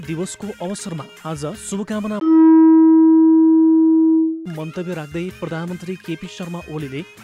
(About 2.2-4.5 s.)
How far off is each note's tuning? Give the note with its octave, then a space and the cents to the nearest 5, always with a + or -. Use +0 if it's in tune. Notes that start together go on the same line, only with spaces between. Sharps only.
E4 -45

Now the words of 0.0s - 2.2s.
दिवसको अवसरमा आज शुभकामना